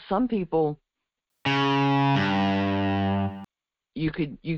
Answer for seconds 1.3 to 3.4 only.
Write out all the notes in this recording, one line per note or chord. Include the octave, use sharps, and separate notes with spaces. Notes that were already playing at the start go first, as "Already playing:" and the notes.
C#3
G2